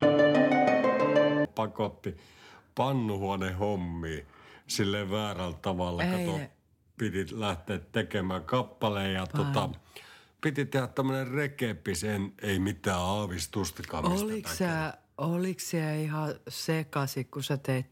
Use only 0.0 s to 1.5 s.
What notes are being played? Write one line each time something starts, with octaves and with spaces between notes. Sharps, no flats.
D3 D5
D5
C4 D#5
F#5
A3 D#5
C5
D3 C5
D5